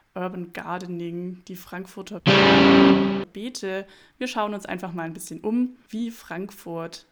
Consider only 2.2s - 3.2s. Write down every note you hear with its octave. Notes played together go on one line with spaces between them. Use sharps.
C#3 G3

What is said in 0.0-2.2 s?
Urban Gardening, die Frankfurter